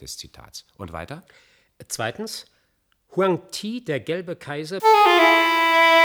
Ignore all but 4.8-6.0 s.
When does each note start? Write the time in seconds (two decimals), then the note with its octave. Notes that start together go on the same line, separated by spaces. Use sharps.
4.84 A4
4.94 G#4
5.06 F4
5.19 E4